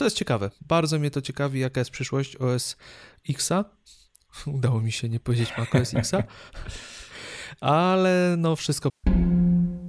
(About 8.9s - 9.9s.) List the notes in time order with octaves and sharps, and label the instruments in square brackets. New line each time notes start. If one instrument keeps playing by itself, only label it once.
[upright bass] F3 B3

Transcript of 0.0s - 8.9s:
jest ciekawe. Bardzo mnie to ciekawi, jaka jest przyszłość OS Xa. Udało mi się nie powiedzieć Mac OS Xa. ale no wszystko